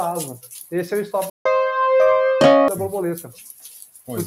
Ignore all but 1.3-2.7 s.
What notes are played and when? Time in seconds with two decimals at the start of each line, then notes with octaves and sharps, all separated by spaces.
1.45 C5 D#5
2.00 D#5 D6
2.41 C#4 C#5 D#5 F5